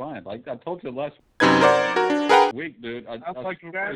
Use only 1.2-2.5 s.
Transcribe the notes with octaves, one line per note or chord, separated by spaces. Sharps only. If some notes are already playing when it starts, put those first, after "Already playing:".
F#2 C3 D#4 B4 G#6
A#4 C5 D5 F#5
F#4 A#4
D4
G#4 A#4 B4 F#5 G5 A#5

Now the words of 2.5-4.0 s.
week, dude. I, I like the swear